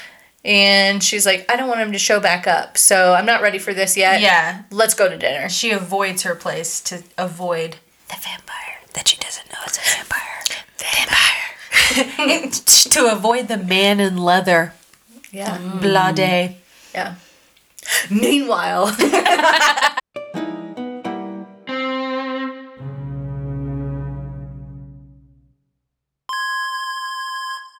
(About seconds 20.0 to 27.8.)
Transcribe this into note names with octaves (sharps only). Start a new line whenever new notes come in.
D5
F3 G#3 D#4 E4
B3
G3 A#3 E4 F#5 G5
C4
B1 C#3
C6 G#6